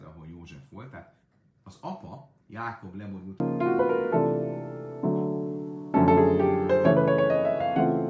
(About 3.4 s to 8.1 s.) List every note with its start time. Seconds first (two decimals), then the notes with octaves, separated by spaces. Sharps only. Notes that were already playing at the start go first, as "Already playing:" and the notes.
Already playing: C#3 F3 A#3 D#4 F4
3.60 F4
3.66 F#4
3.79 B4
3.89 A#4
4.12 C3 E3 A3 D4 F4 A4
5.03 D3 F#3 A3
5.94 F#2 D3 F3 A3 C#4 A4
6.08 A4
6.17 G#4
6.39 G4
6.69 C5
6.84 C#3 E3 A3 C#5
6.97 B4
7.07 C#5
7.18 C#5
7.30 D#5
7.45 E5
7.60 F5
7.76 C#3 E3 A3 C4 F4 F#5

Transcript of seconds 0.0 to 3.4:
ahol József volt, tehát az apa, Jákob leborult